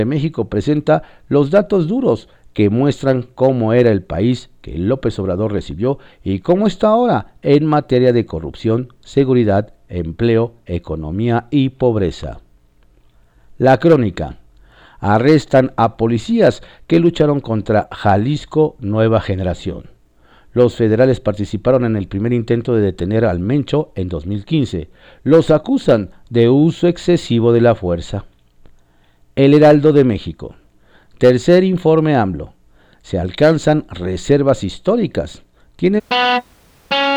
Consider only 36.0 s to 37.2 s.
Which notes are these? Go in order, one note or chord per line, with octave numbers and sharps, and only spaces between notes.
B3
C#4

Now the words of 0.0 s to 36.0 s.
de México presenta los datos duros que muestran cómo era el país que López Obrador recibió y cómo está ahora en materia de corrupción, seguridad, empleo, economía y pobreza. La crónica. Arrestan a policías que lucharon contra Jalisco Nueva Generación. Los federales participaron en el primer intento de detener al Mencho en 2015. Los acusan de uso excesivo de la fuerza. El Heraldo de México. Tercer informe AMLO. Se alcanzan reservas históricas. Tiene